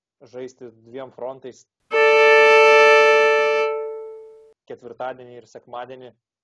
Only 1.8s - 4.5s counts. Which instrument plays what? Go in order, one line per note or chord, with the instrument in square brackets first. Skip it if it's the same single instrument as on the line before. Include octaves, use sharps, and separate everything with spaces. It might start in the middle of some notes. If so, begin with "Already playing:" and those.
[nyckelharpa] A4 D5